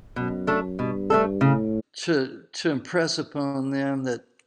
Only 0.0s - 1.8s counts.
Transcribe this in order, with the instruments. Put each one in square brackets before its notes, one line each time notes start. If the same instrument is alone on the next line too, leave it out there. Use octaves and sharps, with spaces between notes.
[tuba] F#2 [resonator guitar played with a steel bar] B2
[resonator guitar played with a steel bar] A3 D4 A4
[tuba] G2 [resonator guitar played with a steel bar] B2
[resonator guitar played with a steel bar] A3 D4 A4
[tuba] A2 [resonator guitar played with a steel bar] C#3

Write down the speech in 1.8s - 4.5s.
to, to impress upon them that